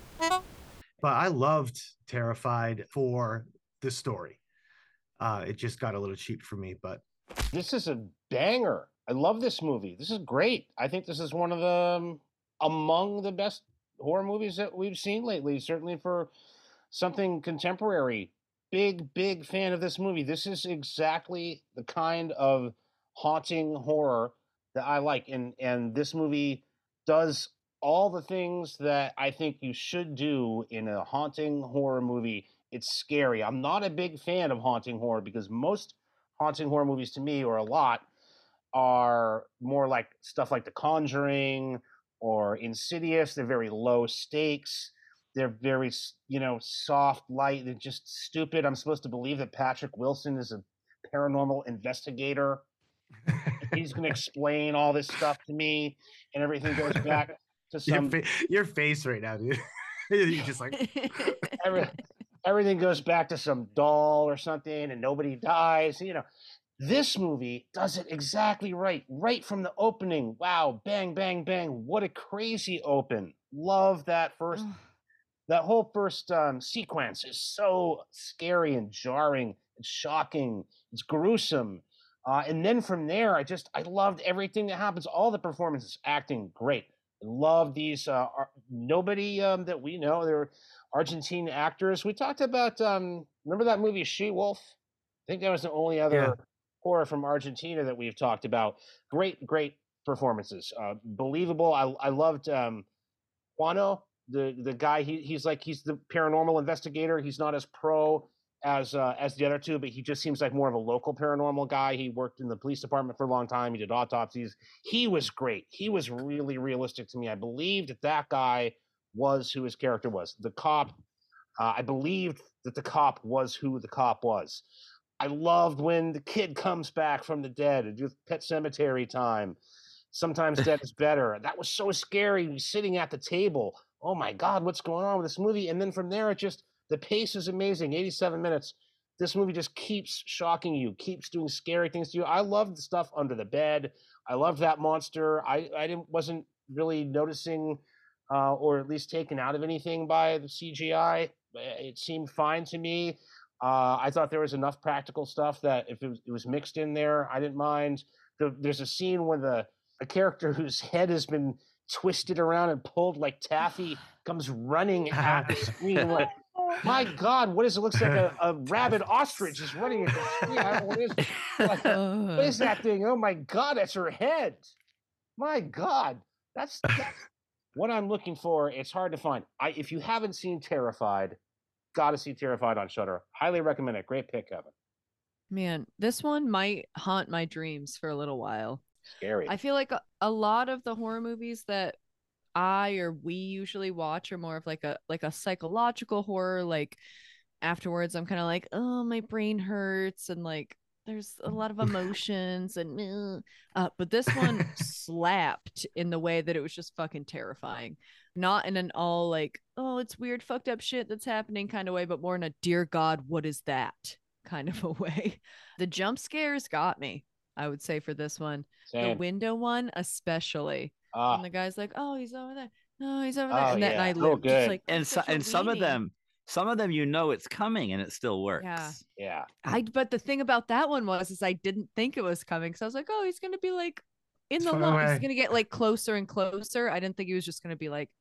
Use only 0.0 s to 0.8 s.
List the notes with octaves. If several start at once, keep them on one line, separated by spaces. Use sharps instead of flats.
E4
F#4